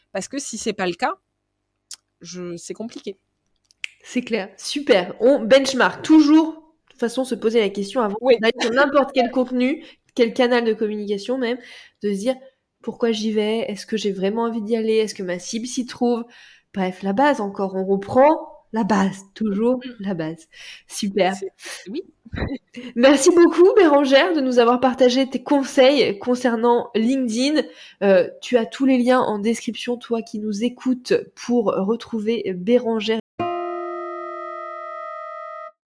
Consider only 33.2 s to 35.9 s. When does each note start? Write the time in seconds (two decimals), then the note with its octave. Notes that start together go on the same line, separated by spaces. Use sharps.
33.39 F4 D#5 E5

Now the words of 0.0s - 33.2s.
Parce que si c'est pas le cas, je, c'est compliqué. C'est clair, super. On benchmark toujours. De toute façon, se poser la question avant d'aller sur n'importe quel contenu, quel canal de communication même, de se dire pourquoi j'y vais, est-ce que j'ai vraiment envie d'y aller, est-ce que ma cible s'y trouve? Bref, la base encore, on reprend la base, toujours mm. la base. Super. Oui. Merci beaucoup Bérangère de nous avoir partagé tes conseils concernant LinkedIn. Euh, tu as tous les liens en description, toi qui nous écoutes, pour retrouver Bérangère